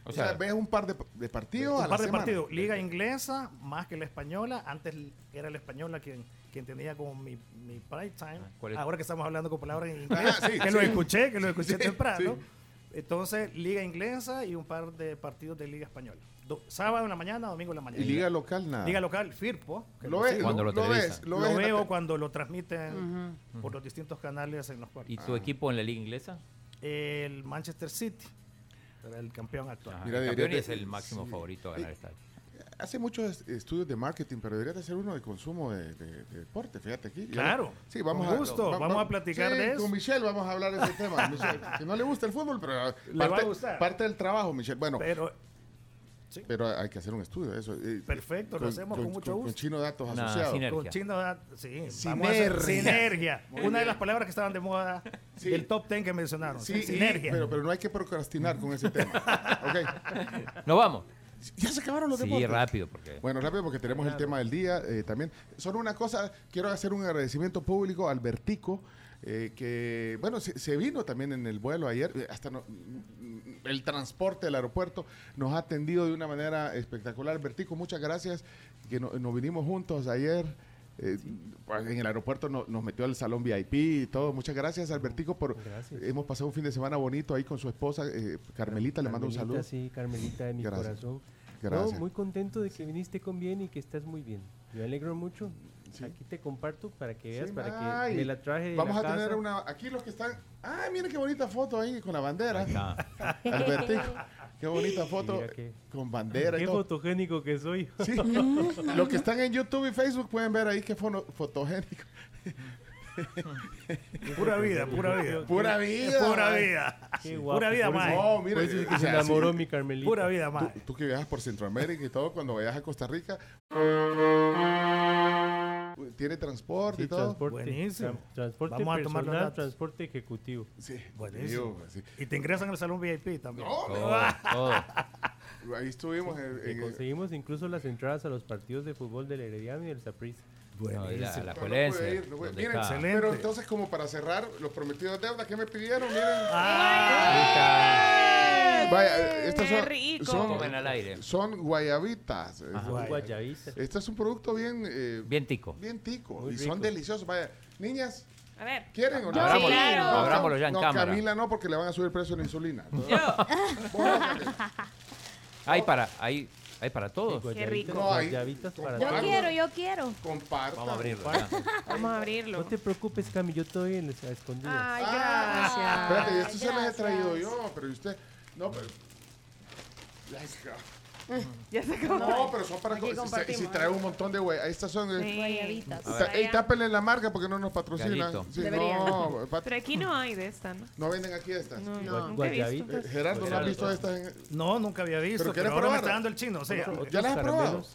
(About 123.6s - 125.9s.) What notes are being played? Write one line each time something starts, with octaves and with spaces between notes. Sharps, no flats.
D#3
D#3
F3